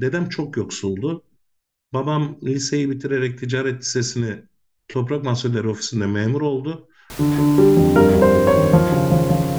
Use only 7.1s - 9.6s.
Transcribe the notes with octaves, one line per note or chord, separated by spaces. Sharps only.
D3
D3
G3
F2
G2 A#4
G2
C5
G2
C#5
D#3
F3
C#3
F3
F3